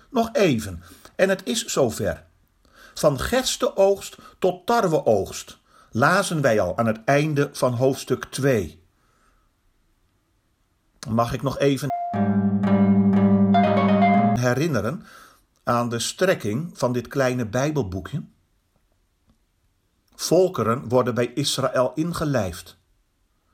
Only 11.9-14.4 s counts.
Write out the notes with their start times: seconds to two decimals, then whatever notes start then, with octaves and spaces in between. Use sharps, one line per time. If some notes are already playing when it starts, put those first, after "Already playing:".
Already playing: F5
12.14 G#2 G3
12.63 G#2 G3
13.13 G#2 G3
13.54 F5
13.63 G#2 G3 D#5
13.77 C#5
13.88 D#5
14.02 F5
14.14 A#2 G#3